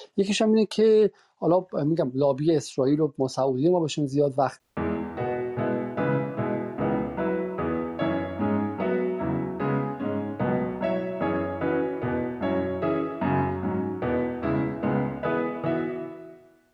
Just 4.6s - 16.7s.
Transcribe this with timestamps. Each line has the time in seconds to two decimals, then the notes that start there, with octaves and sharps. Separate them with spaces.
4.77 E2 E3 G#3
5.17 B2 B3 F#4
5.57 B2 G#3 B3 E4
5.97 C#3 E3 G#3 E4 B4
6.37 B2 G#3 E4
6.78 C#2 C#3 E3 B3
7.17 F#3 E4 B4
7.58 E2 E3 B3 G#4
7.99 F#2 E3 C#4 E4 C#5
8.39 G#2 G#3 C#4 G#4
8.78 F#3 B3 F#4 E5
9.19 E2 C#3 F#3 E4
9.60 C#3 G#3 B3 G#4
10.00 G#2 G#3 C#4
10.40 C#2 B2 F#3 B3
10.81 F#3 E4 C#5 E5
11.20 F#2 E3 C#4 G#4 C#5
11.61 E3 C#4 F#4 B4
12.02 E2 B2 B3
12.41 F#2 F#3 C#4 E4 C#5
12.82 E3 C#4 G#4 E5
13.21 F#2 C#3 F#3
13.63 G#2 F#3 C#4
14.02 E2 B2 B3
14.42 E2 C#3 G#3 E4
14.83 C#2 C#3 G#3 B3
15.23 E3 B3 G#4 B4 E5
15.64 E3 B3 F#4 E5